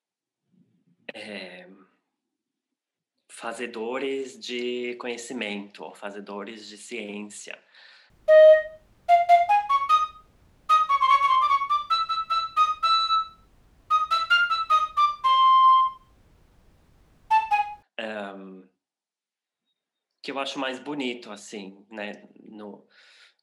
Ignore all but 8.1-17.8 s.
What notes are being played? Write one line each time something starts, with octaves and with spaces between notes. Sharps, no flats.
D#5
F5
F5
G#5
C#6
D#6
D#6
C#6
C6
C#6
C#6
C6
D6
C#6
D6
E6
E6
E6
D#6
E6
D#6
E6
F6
E6
D#6
D6
C6
A5
G#5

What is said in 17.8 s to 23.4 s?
um, que eu acho mais bonito assim, né? No,